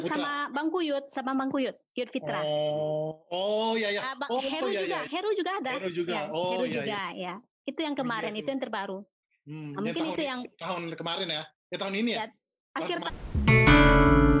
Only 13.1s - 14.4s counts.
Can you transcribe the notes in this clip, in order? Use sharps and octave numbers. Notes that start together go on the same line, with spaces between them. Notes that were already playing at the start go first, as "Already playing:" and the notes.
C#2
B2 A3
F1 C#3 D4 E4
G#1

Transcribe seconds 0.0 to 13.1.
Putra. sama Bang Kuyut, sama Bang Kuyut, Kuyut Fitra. Oh, oh ya ya. Ah, Bang- oh, Heru ya, juga, ya. Heru juga ada. Heru juga. Ya, Oh, Heru iya, juga ya. Itu yang kemarin, itu yang terbaru. Hmm, Nah, yang mungkin tahun, itu yang tahun kemarin ya? Ya tahun ini ya? Ya, akhir kemarin